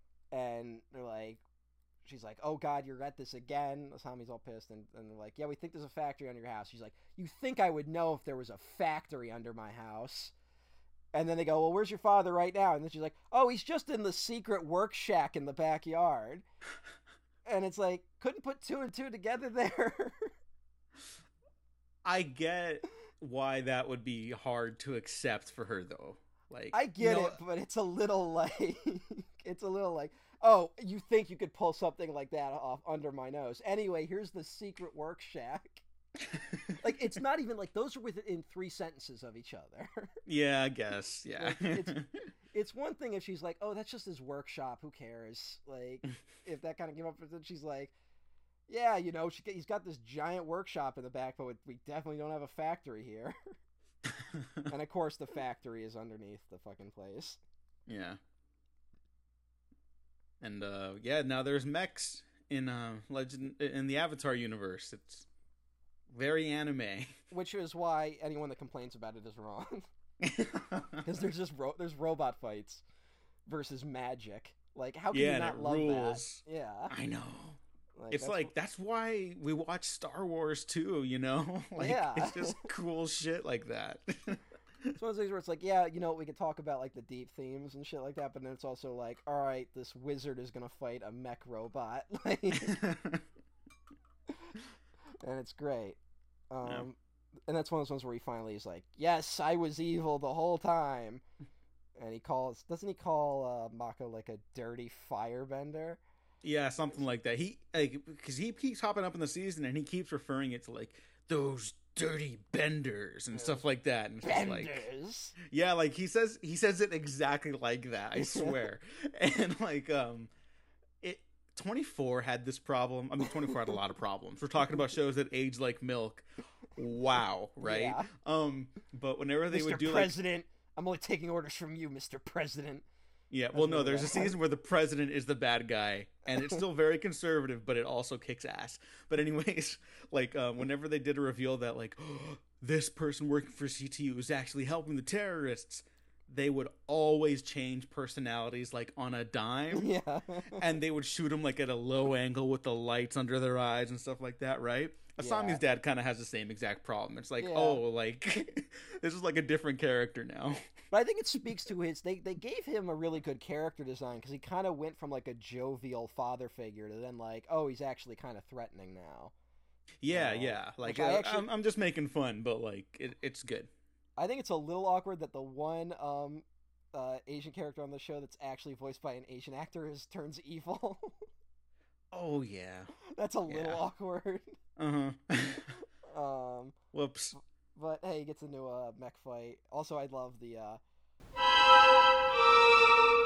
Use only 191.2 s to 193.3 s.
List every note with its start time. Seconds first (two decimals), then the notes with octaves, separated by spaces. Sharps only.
191.39 C5 G#5 B5 E6 G6
192.34 A#4 D6 E6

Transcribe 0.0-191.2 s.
and they're like, she's like, "Oh God, you're at this again." Asami's all pissed, and, and they're like, "Yeah, we think there's a factory under your house." She's like, "You think I would know if there was a factory under my house?" And then they go, "Well, where's your father right now?" And then she's like, "Oh, he's just in the secret work shack in the backyard." and it's like, couldn't put two and two together there. I get why that would be hard to accept for her, though. Like, I get you know, it, but it's a little like, it's a little like, oh, you think you could pull something like that off under my nose? Anyway, here's the secret work shack. like it's not even like those are within three sentences of each other. yeah, I guess. Yeah. Like, it's, it's one thing if she's like, "Oh, that's just his workshop. Who cares?" Like if that kind of came up, then she's like, "Yeah, you know, she, he's got this giant workshop in the back, but we definitely don't have a factory here." and of course, the factory is underneath the fucking place. Yeah. And uh, yeah, now there's mechs in uh, Legend in the Avatar universe. It's very anime, which is why anyone that complains about it is wrong. Because there's just ro- there's robot fights versus magic. Like, how can yeah, you not love rules. that? Yeah, I know. Like, it's like what... that's why we watch Star Wars too, you know? like yeah. it's just cool shit like that. It's one of those things where it's like, yeah, you know, we could talk about like the deep themes and shit like that, but then it's also like, all right, this wizard is gonna fight a mech robot, like, and it's great. Um, yeah. and that's one of those ones where he finally is like, yes, I was evil the whole time, and he calls, doesn't he call uh, Mako like a dirty firebender? Yeah, something like that. He like because he keeps hopping up in the season and he keeps referring it to like those dirty benders and stuff like that. And just like yeah, like he says he says it exactly like that. I swear. and like um, it twenty four had this problem. I mean, twenty four had a lot of problems. We're talking about shows that age like milk. Wow, right? Yeah. Um, but whenever they Mr. would do like President, I'm only taking orders from you, Mr. President. Yeah, well, no, there's a season where the president is the bad guy, and it's still very conservative, but it also kicks ass. But anyways, like um, whenever they did a reveal that like this person working for CTU is actually helping the terrorists, they would always change personalities like on a dime, Yeah. and they would shoot them like at a low angle with the lights under their eyes and stuff like that, right? Asami's Yeah. dad kind of has the same exact problem. It's like, Yeah. oh, like this is like a different character now. But I think it speaks to his. They they gave him a really good character design because he kind of went from like a jovial father figure to then like, oh, he's actually kind of threatening now. Yeah, Uh, yeah. Like which I uh, actually- I'm, I'm just making fun, but like it, it's good. I think it's a little awkward that the one um, uh, Asian character on the show that's actually voiced by an Asian actor is turns evil. Oh yeah. that's a little Yeah. awkward. Uh huh. Um, Whoops. but hey, he gets into a mech fight. Also, I love the uh,